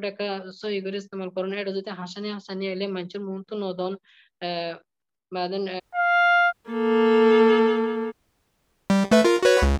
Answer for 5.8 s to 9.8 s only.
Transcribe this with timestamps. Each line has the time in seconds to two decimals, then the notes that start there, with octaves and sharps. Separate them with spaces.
5.95 F5
6.70 A#3 A4
8.90 G3
9.11 A3 B4 E5
9.25 F4 A#4
9.43 F#4 B4 C#5
9.62 C#2